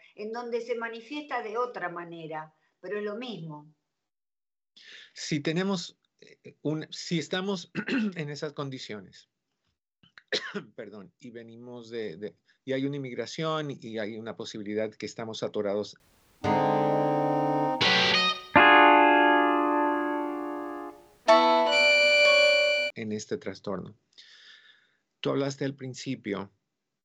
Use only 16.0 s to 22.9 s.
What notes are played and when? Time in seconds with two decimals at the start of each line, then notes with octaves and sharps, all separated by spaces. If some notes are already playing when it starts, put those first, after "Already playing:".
16.44 D3 G#3 C4 D#4
17.82 F#3 A3 G4 B4
18.15 D#5
18.56 D4 F4 F#4 G#4
21.28 B3 E4 E5 A5 C#6
21.69 D5 F#6 D7
22.25 C#5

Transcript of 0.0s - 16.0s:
en donde se manifiesta de otra manera, pero es lo mismo. Si tenemos si estamos en esas condiciones, perdón, y venimos de, y hay una inmigración y hay una posibilidad que estamos atorados